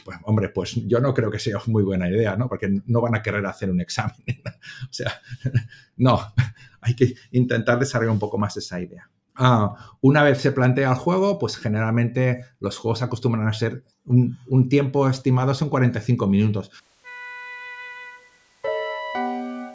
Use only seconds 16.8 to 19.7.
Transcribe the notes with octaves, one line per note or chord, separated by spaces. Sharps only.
B4
A4 C#5 D#5 B5
B3 G4 F#5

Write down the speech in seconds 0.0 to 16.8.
Pues, hombre, pues yo no creo que sea muy buena idea, ¿no? Porque no van a querer hacer un examen. o sea, no, hay que intentar desarrollar un poco más esa idea. Ah, una vez se plantea el juego, pues generalmente los juegos acostumbran a ser un, tiempo estimado son 45 minutos.